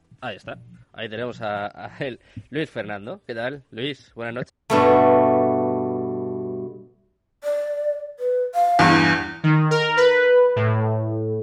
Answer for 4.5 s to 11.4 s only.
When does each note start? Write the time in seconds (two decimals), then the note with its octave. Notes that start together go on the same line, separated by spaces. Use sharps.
4.70 G2 B2 A3
7.44 D5
8.19 B4
8.54 F5
8.79 E2 G2
9.43 D#3
9.71 A#4
9.97 B4
10.56 A2